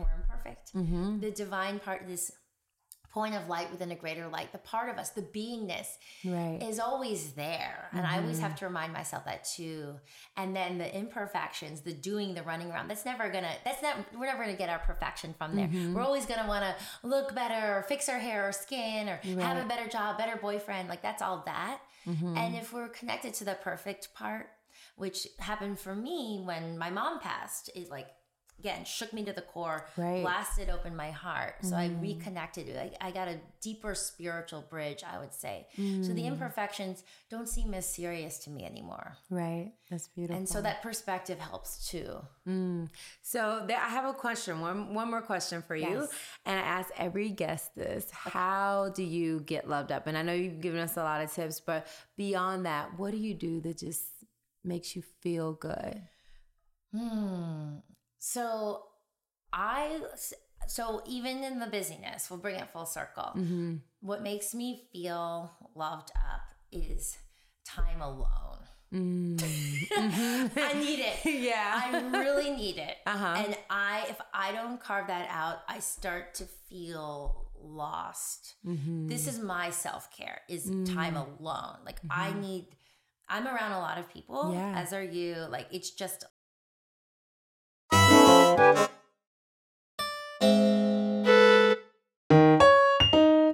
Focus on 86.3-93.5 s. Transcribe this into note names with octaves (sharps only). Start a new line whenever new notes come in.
G2 E5 B5
A3 B3 C#4 D#4 B4
F3 F4
D3 G4 B4 G#5
G#3 C4 C#4
D5
G#2 C4 E5
A4 B4
D#3
C#5
F7
D#4